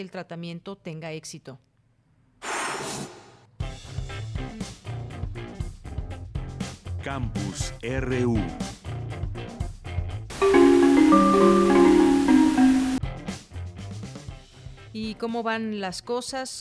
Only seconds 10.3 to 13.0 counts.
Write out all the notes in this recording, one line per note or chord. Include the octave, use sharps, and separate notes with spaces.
G4
C#4 F4
C#4
D#4
G3
G4
G3 F4
C#4 G4
F4
D#4
C#4
C4 D#4
C4